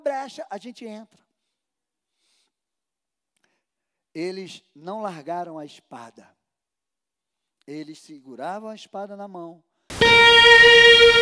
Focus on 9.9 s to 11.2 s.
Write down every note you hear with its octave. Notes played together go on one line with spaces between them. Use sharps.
A#4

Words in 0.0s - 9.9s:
brecha, a gente entra. Eles não largaram a espada. Eles seguravam a espada na mão,